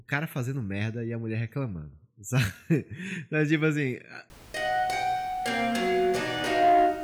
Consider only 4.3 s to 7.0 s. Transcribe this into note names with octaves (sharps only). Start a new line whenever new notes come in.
D#5 F#5
F#5 G5
A#3 C4
F#3 A#3 B3
E3 B3 D4 D#4
D#4 F#4 D#5 F5